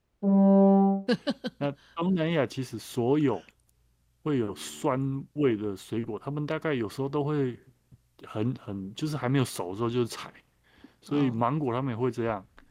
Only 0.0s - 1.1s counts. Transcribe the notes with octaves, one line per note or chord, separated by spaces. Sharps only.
G3